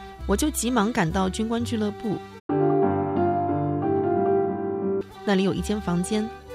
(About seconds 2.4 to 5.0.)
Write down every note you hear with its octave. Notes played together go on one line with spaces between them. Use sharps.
D3 G4
F4
G4
G2 G4
G2 F4
D3
A2 G4
F4
G3
G4
G3
G3